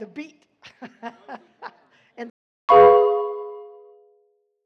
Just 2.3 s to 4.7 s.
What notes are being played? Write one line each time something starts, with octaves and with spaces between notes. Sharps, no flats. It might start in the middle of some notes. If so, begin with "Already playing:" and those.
G#4 B4 F5 B5 C#6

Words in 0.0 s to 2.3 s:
the beat. and